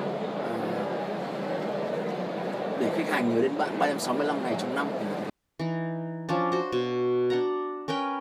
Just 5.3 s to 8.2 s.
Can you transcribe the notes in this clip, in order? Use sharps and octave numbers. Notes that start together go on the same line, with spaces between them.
E3 D#4
F3 C#4 D4
F#4 C5
B2
D4 F#5 A#5
C#4 A#4 B4 G5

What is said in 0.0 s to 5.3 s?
à, để khách hàng nhớ đến bạn 365 ngày trong năm